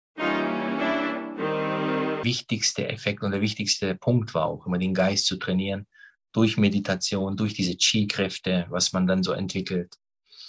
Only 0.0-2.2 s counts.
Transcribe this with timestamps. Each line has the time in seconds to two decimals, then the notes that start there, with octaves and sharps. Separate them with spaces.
0.18 E3 G3 A#3 C#4 D#4 F4
0.77 D4 E4
1.36 D#3 G3 C4